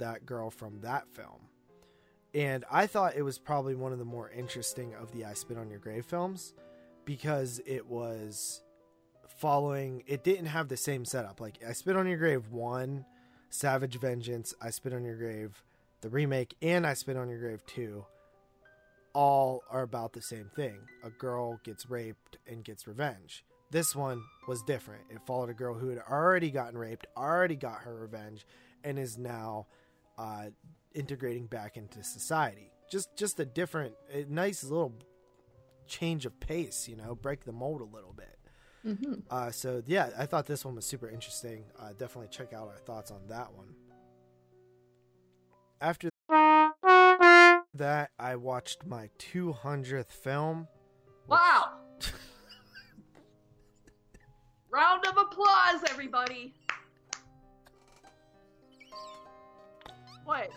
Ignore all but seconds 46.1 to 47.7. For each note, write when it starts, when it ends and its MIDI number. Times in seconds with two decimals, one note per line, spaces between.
46.31 46.66 63
46.86 47.11 66
47.21 47.54 65